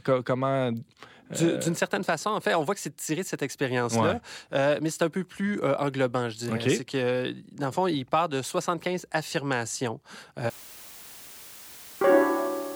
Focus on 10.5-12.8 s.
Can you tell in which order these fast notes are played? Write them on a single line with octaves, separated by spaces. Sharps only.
G4 C#5 F#4 D4 E4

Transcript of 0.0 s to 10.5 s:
Co- comment. Euh, D'une certaine façon, en fait, on voit que c'est tiré de cette expérience-là, Ouais. euh, mais c'est un peu plus euh, englobant, je dirais. C'est que, dans le fond, il part de 75 affirmations